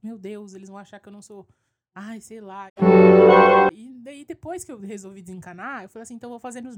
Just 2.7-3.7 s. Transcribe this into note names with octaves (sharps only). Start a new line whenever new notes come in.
G2 F#3 G3 F#4 A4
C5 F#5 C#6